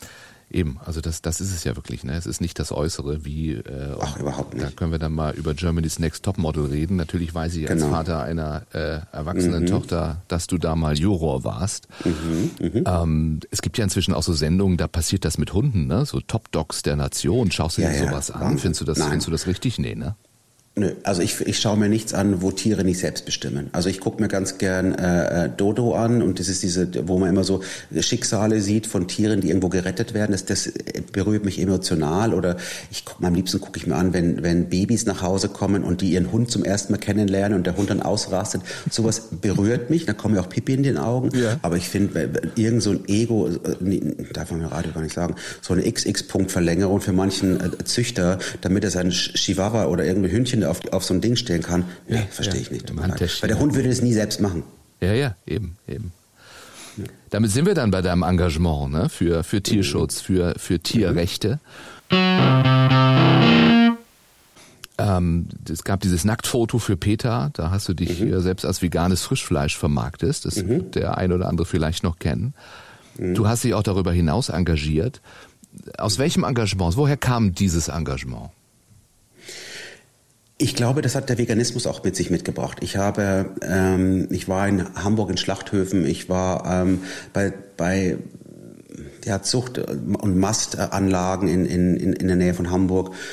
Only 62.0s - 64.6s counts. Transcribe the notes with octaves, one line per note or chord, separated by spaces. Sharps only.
F#3
C3
C3
C3
E3
A#3